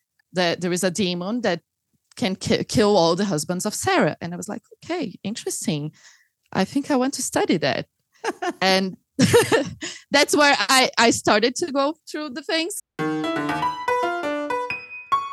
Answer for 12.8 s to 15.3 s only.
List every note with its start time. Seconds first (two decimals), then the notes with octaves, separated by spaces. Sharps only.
12.99 D#3
13.24 E4
13.36 D3
13.49 D#2
13.62 B5
13.88 B4
14.03 F4
14.23 D4
14.50 B4
14.70 D#7
15.12 C#6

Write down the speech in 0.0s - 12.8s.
that there is a demon that can ki- kill all the husbands of Sarah. And I was like, Okay, interesting. I think I want to study that. and that's where I, I started to go through the things.